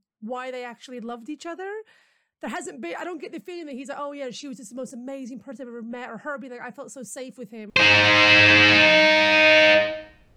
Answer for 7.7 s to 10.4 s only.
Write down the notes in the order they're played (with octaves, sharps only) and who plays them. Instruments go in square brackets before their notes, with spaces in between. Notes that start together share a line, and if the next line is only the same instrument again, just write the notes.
[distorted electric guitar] D#4 C5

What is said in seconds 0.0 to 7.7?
why they actually loved each other. There hasn't been. I don't get the feeling that he's like, oh yeah, she was just the most amazing person I've ever met, or her being like, I felt so safe with him,